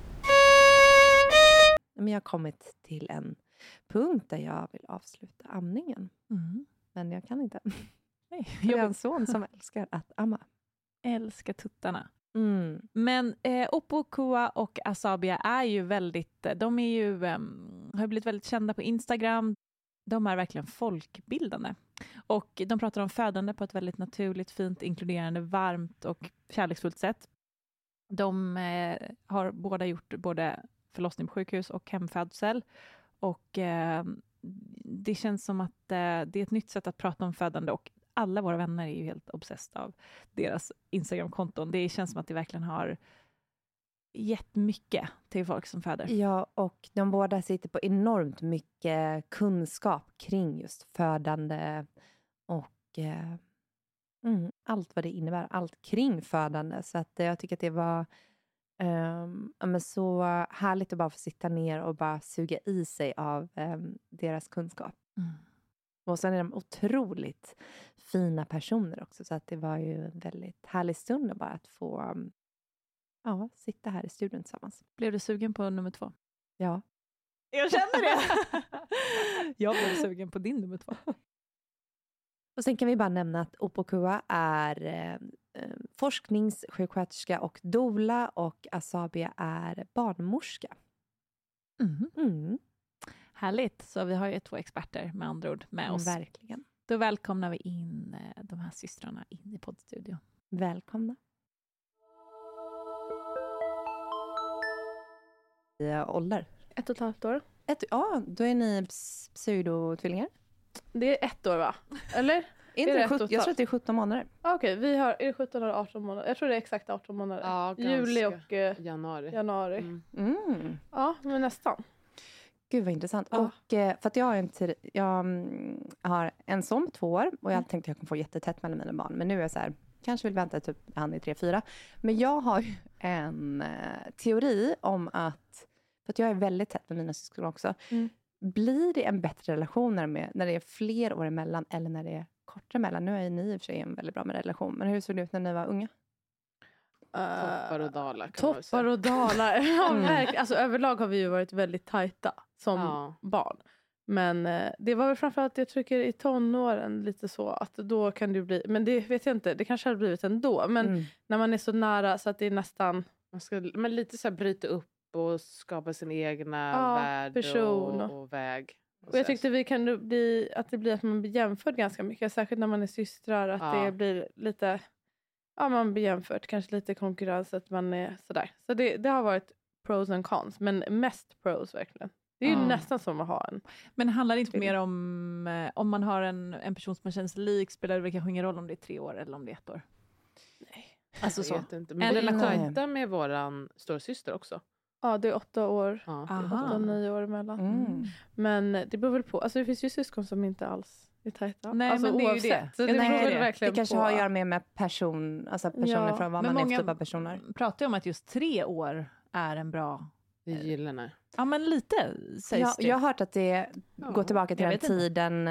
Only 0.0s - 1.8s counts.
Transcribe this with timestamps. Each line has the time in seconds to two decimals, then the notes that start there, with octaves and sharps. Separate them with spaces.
0.27 C#5
1.32 D#5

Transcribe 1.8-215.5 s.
men jag har kommit till en punkt där jag vill avsluta amningen. Mm. Men jag kan inte. Nej, jag har en son som älskar att amma. Älskar tuttarna. Mm. Men eh, Opokua och Asabia är ju väldigt, eh, de är ju, eh, har blivit väldigt kända på Instagram. De är verkligen folkbildande. Och de pratar om födande på ett väldigt naturligt, fint, inkluderande, varmt och kärleksfullt sätt. De eh, har båda gjort både förlossning på sjukhus och hemfödsel. Och eh, det känns som att eh, det är ett nytt sätt att prata om födande och alla våra vänner är ju helt obsessed av deras Instagram-konton. Det känns som att det verkligen har gett mycket till folk som föder. Ja, och de båda sitter på enormt mycket kunskap kring just födande och eh, mm, allt vad det innebär, allt kring födande. Så att, eh, jag tycker att det var um, men så härligt att bara få sitta ner och bara suga i sig av um, deras kunskap. Mm. Och sen är de otroligt fina personer också, så att det var ju en väldigt härlig stund bara att få um, ja, sitta här i studion tillsammans. Blev du sugen på nummer två? Ja. Jag känner det! jag blev sugen på din nummer två. Och sen kan vi bara nämna att Opokua är eh, eh, forskningssjuksköterska och dola och Asabia är barnmorska. Mm. Mm. Härligt, så vi har ju två experter med andra ord med oss. Verkligen. Då välkomnar vi in eh, de här systrarna in i poddstudion. Välkomna. ålder? Ett och ett halvt år. Ett, ja, då är ni pseudotvillingar? Det är ett år va? Eller? Inte är det 17, jag tror att det är 17 månader. Okej, okay, vi har, är det 17 eller 18 månader? Jag tror det är exakt 18 månader. Ja, Juli och eh, januari. januari. Mm. Mm. Ja, men nästan. Gud vad intressant. Ja. Och, eh, för att jag, har en jag mm, har en son två år och jag mm. tänkte att jag kommer få jättetätt mellan mina barn. Men nu är jag så här, kanske vill vänta typ han är tre, fyra. Men jag har en eh, teori om att, för att jag är väldigt tätt med mina syskon också. Mm. Blir det en bättre relation när, med, när det är fler år emellan eller när det är kortare emellan? Nu är ni i och för sig en väldigt bra med relation, men hur såg det ut när ni var unga? Toppar och dalar Toppar och dalar. ja, mm. verkligen. Alltså, överlag har vi ju varit väldigt tajta som ja. barn. Men eh, det var väl framförallt, jag tycker i tonåren lite så att då kan det bli, men det vet jag inte, det kanske hade blivit ändå. Men mm. när man är så nära så att det är nästan... Man ska, men lite så här bryta upp och skapa sin egna ja, värld person. Och, och väg. Och, och jag tyckte vi kan bli, att det blir att man blir jämförd ganska mycket, särskilt när man är systrar, att ja. det blir lite, ja man blir jämfört, kanske lite konkurrens, att man är sådär. Så det, det har varit pros and cons, men mest pros verkligen. Det är ju mm. nästan som att ha en. Men handlar det inte mer om, eh, om man har en, en person som man känner sig lik, spelar det väl kanske ingen roll om det är tre år eller om det är ett år? Nej. Alltså så. Vet inte. Men vi är tajta med vår storasyster också. Ja, det är åtta år. Ja. Åtta, nio år emellan. Mm. Men det beror väl på. Alltså det finns ju syskon som inte alls är tajta. Nej, alltså, men det är ju det. Så det, Nej, det. det kanske på. har att göra mer med person, alltså personer ja. från vad man är för typ av personer. pratar ju om att just tre år är en bra det är gyllene. Ja, men lite sägs ja, det. Jag har hört att det ja, går tillbaka till den tiden inte.